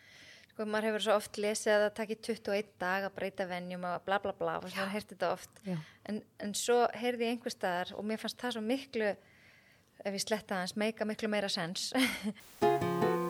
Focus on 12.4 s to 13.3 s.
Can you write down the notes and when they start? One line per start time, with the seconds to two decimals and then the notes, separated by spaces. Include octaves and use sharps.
12.61 C#3 F4 G#4
12.81 F3
13.01 B3 F#4 A4